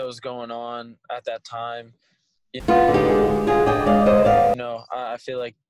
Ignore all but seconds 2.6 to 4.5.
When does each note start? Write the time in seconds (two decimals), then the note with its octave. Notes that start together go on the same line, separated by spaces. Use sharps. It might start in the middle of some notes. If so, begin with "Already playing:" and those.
2.68 B3 F4
2.88 D3
2.94 D#4 G4
3.08 G#3
3.27 G#3
3.47 D3 F4 G#4
3.66 D4 D#5 G5
3.86 G#3 D5 F5
4.05 D3 C5 D#5
4.25 B3 D5 F5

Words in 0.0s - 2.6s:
was going on at that time you